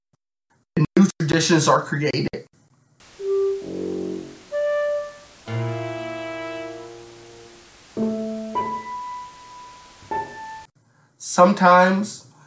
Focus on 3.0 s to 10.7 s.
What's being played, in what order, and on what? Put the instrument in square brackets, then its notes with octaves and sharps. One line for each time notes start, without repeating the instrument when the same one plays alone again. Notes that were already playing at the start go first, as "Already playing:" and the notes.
[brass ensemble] G4
F#1
[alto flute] D5
[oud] A#2 [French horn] E4
[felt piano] A3
B5
A5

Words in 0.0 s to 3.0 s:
traditions are created,